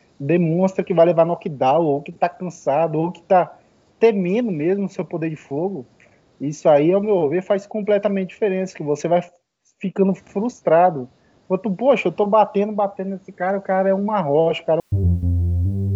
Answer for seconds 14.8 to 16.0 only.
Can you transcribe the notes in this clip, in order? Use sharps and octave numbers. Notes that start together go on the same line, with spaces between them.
G2
F2
F2
G2